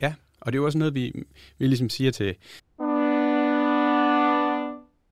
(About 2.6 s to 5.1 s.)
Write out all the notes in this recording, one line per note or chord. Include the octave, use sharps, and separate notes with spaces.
B3 D4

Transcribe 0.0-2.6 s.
Ja, og det er jo også noget, vi, vi ligesom siger til,